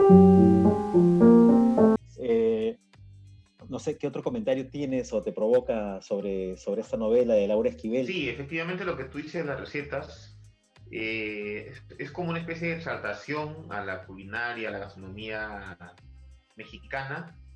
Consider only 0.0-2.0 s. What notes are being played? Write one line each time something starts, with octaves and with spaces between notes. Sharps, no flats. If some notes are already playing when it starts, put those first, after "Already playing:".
Already playing: G4
F#2
A2
G#3
F3
A#3
C4
A3